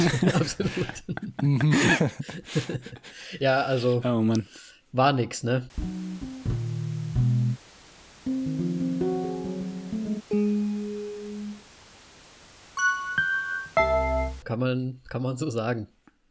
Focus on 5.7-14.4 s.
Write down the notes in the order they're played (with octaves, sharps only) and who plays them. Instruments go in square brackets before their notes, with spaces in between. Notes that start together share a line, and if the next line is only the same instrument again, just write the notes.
[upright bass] F#3 D#4
C4
A#2 D#3
B2 G#3
[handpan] C4
D#3
F3
C4
F#4
G#4
F#3
F#3
A3
G#3
[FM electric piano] G#3 G#4
[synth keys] C#6 F#6
[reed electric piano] G6
[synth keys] C2 A5 C7 [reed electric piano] E5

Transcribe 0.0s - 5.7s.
Absolut. ja, also oh, Mann. war nix, ne?